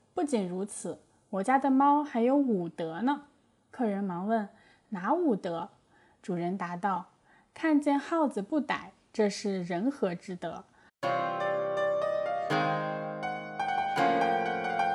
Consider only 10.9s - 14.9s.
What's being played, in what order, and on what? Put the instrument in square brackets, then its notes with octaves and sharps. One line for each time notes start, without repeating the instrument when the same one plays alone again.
[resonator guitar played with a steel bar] C3 E3 G3 C4 F4 [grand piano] C#5
[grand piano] D5
D5
D#5
F5
[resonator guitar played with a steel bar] D#3 G#3 C4 [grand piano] F5
[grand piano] F#5
G5
F#5
G5
[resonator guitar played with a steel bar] A2 F3 A#3 C#4 [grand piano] F#5
[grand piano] G5
F#5
F#5
F5
G5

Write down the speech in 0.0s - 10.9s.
：“不仅如此，我家的猫还有五德呢。”客人忙问：“哪五德？”主人答道：“看见耗子不逮，这是人和之德；